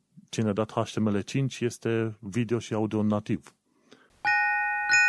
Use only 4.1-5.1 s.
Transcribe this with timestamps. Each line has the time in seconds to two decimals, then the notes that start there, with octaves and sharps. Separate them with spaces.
4.25 G#5 F#6 A#6 D#7
4.89 F#6 A#6 D#7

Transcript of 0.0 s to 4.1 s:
ce ne-a dat HTML5 este video și audio nativ.